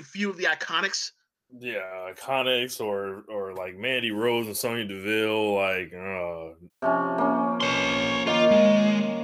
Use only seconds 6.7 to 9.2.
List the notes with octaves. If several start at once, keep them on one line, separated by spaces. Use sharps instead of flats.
C3 F3 C#4
A#3 C#4
C#5 C6
D#3 A#3 F4
G#3